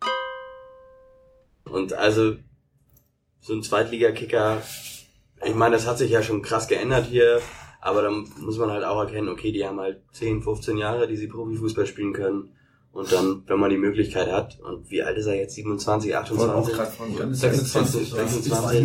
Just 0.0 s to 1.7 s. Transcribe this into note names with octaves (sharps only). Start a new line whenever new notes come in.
C5 B5 D#6